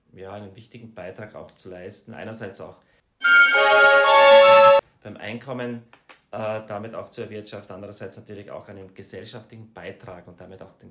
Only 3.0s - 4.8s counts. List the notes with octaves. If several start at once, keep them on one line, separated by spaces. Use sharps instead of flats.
F6 G6 C#7
G#4 C#5 D#5
C#5 A5 C#6
E6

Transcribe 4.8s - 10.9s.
beim Einkommen äh, damit auch zu erwirtschaften, andererseits natürlich auch einen gesellschaftlichen Beitrag und damit auch den